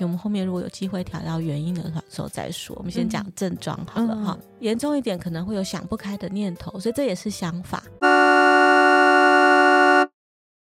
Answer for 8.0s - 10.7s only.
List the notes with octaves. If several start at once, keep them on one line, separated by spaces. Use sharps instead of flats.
D4 F#4 F6